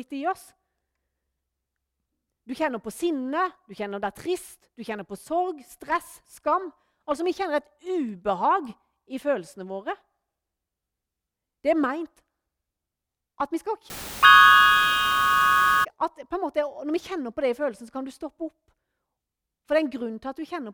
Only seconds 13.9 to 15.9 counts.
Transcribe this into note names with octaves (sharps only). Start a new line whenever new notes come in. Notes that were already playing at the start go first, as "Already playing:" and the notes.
C#6 D#6 F#6 G#6 G7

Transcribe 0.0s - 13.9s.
litt i oss. Du kjenner på sinne, du kjenner deg trist, du kjenner på sorg, stress, skam. Altså Vi kjenner et ubehag i følelsene våre. Det er meint at, vi skal,